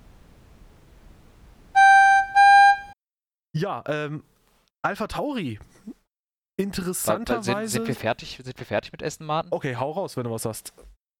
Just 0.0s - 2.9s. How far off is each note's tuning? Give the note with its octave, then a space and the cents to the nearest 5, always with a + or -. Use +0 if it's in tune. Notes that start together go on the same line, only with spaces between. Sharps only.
G5 +0
G5 +35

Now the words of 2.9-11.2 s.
Ja, ähm, Alpha Tauri. Interessanterweise. Sind wir fertig? Sind wir fertig mit Aston Martin? Okay, hau raus, wenn du was hast.